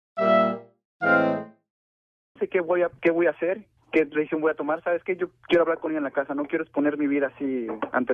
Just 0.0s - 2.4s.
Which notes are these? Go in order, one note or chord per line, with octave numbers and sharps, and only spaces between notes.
A#2 G3 A#3 E5
A2 E3 G#3 C4 F5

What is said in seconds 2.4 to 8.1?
sé qué voy a qué voy a hacer, qué decisión voy a tomar. ¿Sabes qué? Yo quiero hablar con ella en la casa. No quiero exponer mi vida así ante